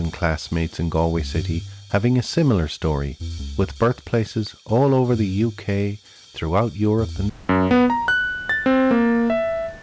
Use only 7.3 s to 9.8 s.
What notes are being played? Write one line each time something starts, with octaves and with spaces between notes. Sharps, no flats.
F#2
B3
A#5
F#6
A6
C4
A#3
E5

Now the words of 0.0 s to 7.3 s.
and classmates in Galway City having a similar story, with birthplaces all over the UK, throughout Europe and